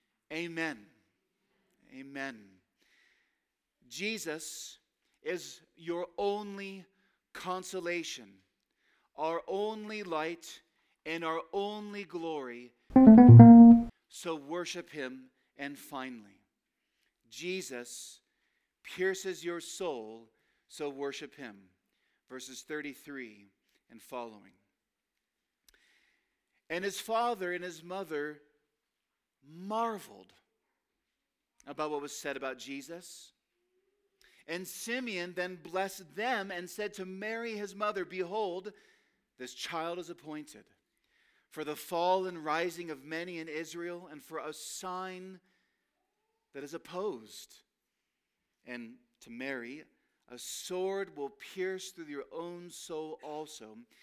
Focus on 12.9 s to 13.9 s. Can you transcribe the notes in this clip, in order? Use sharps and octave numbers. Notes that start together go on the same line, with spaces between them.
C4
A3
B3
A#2
A#3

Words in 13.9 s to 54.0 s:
So worship him and finally, Jesus pierces your soul, so worship him. Verses 33 and following. And his father and his mother marveled about what was said about Jesus. And Simeon then blessed them and said to Mary, his mother, Behold, this child is appointed for the fall and rising of many in Israel, and for a sign that is opposed. And to Mary, a sword will pierce through your own soul also,